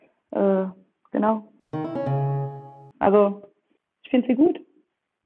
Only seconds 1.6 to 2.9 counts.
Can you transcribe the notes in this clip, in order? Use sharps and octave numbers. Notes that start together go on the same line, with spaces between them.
D#3
E4
C#4
C#3